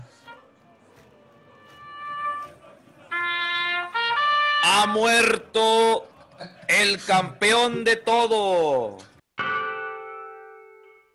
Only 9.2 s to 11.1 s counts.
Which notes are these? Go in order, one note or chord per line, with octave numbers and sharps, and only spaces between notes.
G4 A4 C5 D6 F#6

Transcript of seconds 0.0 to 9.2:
Ha muerto el campeón de todo.